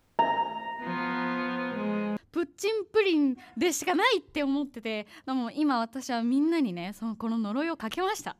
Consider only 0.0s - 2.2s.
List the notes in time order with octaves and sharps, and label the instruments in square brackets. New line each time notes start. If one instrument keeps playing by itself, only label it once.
[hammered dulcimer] A#5
[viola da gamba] F3 B3
G#3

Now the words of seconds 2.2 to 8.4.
プッチンプリンでしかないって思っててでも今私はみんなにねそのこの呪いをかけました。